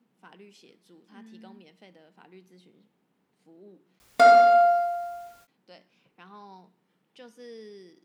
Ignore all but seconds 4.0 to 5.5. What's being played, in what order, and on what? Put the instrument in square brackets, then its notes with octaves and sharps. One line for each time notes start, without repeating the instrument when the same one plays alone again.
[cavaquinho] F5